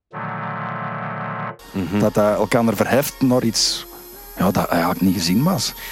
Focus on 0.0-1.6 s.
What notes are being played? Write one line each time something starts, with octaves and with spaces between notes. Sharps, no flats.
A#2 D3 D#3 F3 F#3 A3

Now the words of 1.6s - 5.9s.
Mhm. Dat dat elkaar verheft naar iets ja, dat eigenlijk niet gezien was.